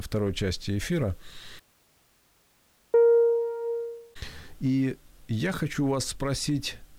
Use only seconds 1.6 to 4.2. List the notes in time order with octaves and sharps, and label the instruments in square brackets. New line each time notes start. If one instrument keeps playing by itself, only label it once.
[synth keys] A#4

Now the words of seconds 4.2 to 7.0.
И я хочу вас спросить,